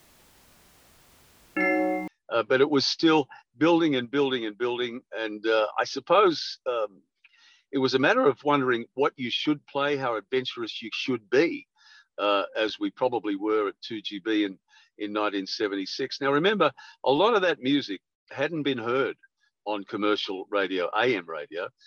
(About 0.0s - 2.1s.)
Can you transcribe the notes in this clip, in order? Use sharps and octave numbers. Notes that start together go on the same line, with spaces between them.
F#3 D#4 C7